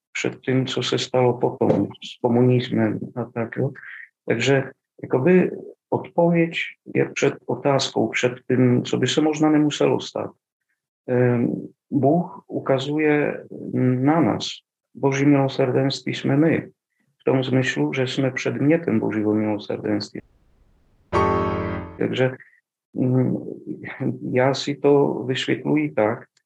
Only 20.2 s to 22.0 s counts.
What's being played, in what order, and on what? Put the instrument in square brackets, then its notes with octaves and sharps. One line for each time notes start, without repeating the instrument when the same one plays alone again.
[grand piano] G#1 F2 D#4 G4 A4 C#6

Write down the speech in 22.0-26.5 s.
Takže mm, já si to vysvětluji tak,